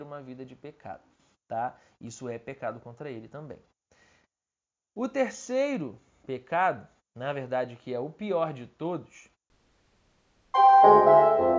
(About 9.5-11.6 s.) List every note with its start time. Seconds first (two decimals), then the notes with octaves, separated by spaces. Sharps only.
10.55 G5 C6
10.84 D2 G#3
11.06 E5
11.39 F2